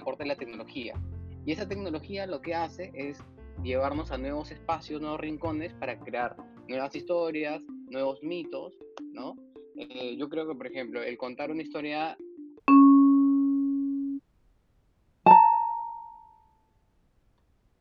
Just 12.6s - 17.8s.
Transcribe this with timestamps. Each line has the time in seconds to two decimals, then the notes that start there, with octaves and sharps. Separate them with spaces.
12.68 C#4
15.26 A5 A#5